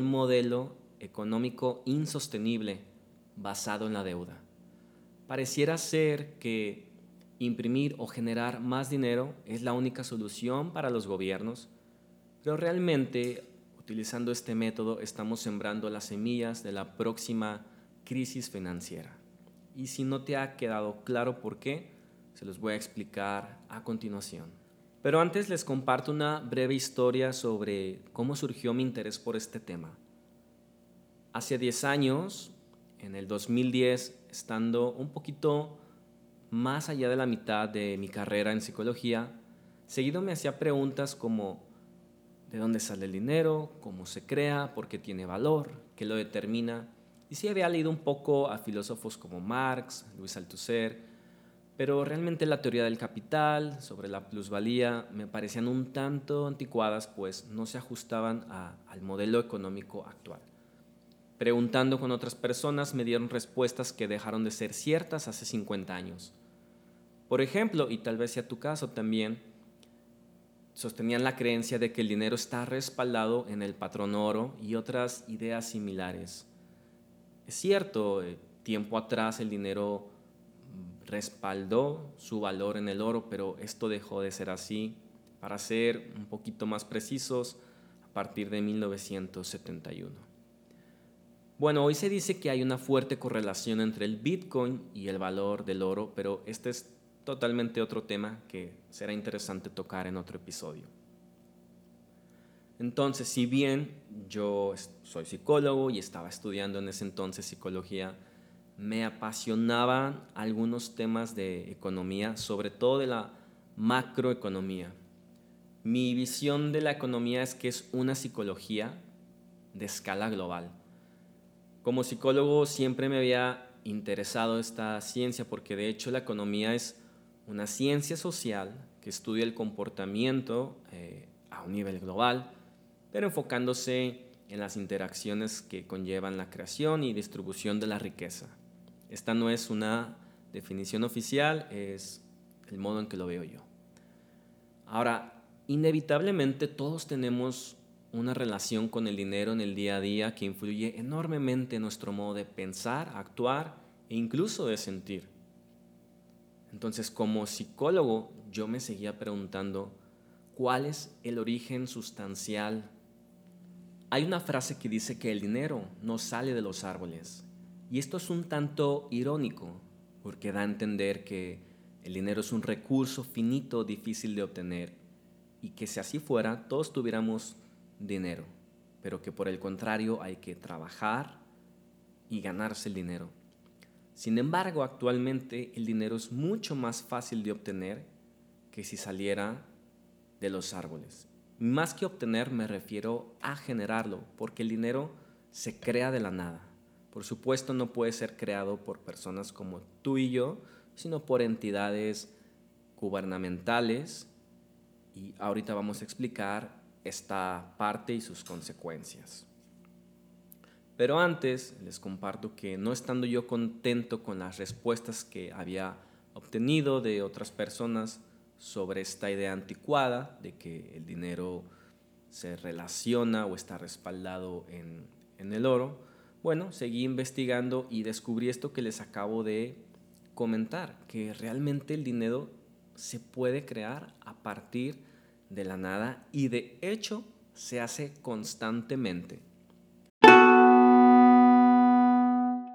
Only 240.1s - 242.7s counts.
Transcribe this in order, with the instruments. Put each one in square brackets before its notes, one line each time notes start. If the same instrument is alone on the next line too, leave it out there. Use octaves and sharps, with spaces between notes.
[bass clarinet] B3 [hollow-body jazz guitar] F#4 A4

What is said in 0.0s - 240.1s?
modelo económico insostenible basado en la deuda. Pareciera ser que imprimir o generar más dinero es la única solución para los gobiernos, pero realmente utilizando este método estamos sembrando las semillas de la próxima crisis financiera. Y si no te ha quedado claro por qué, se los voy a explicar a continuación. Pero antes les comparto una breve historia sobre cómo surgió mi interés por este tema. Hace 10 años, en el 2010, estando un poquito más allá de la mitad de mi carrera en psicología, seguido me hacía preguntas como ¿de dónde sale el dinero? ¿Cómo se crea? ¿Por qué tiene valor? ¿Qué lo determina? Y sí había leído un poco a filósofos como Marx, Luis Althusser, pero realmente la teoría del capital, sobre la plusvalía, me parecían un tanto anticuadas, pues no se ajustaban al modelo económico actual. Preguntando con otras personas me dieron respuestas que dejaron de ser ciertas hace 50 años. Por ejemplo, y tal vez sea tu caso también, sostenían la creencia de que el dinero está respaldado en el patrón oro y otras ideas similares. Es cierto, eh, tiempo atrás el dinero respaldó su valor en el oro, pero esto dejó de ser así. Para ser un poquito más precisos, a partir de 1971. Bueno, hoy se dice que hay una fuerte correlación entre el Bitcoin y el valor del oro, pero este es totalmente otro tema que será interesante tocar en otro episodio. Entonces, si bien yo soy psicólogo y estaba estudiando en ese entonces psicología, me apasionaban algunos temas de economía, sobre todo de la macroeconomía. Mi visión de la economía es que es una psicología de escala global. Como psicólogo siempre me había interesado esta ciencia porque de hecho la economía es una ciencia social que estudia el comportamiento eh, a un nivel global, pero enfocándose en las interacciones que conllevan la creación y distribución de la riqueza. Esta no es una definición oficial, es el modo en que lo veo yo. Ahora, inevitablemente todos tenemos una relación con el dinero en el día a día que influye enormemente en nuestro modo de pensar, actuar e incluso de sentir. Entonces, como psicólogo, yo me seguía preguntando, ¿cuál es el origen sustancial? Hay una frase que dice que el dinero no sale de los árboles. Y esto es un tanto irónico, porque da a entender que el dinero es un recurso finito, difícil de obtener, y que si así fuera, todos tuviéramos dinero, pero que por el contrario hay que trabajar, y ganarse el dinero. Sin embargo, actualmente el dinero es mucho más fácil de obtener que si saliera de los árboles. Más que obtener me refiero a generarlo, porque el dinero se crea de la nada. Por supuesto no puede ser creado por personas como tú y yo, sino por entidades gubernamentales y ahorita vamos a explicar esta parte y sus consecuencias. Pero antes les comparto que no estando yo contento con las respuestas que había obtenido de otras personas sobre esta idea anticuada de que el dinero se relaciona o está respaldado en, en el oro, bueno, seguí investigando y descubrí esto que les acabo de comentar, que realmente el dinero se puede crear a partir de la nada y de hecho se hace constantemente.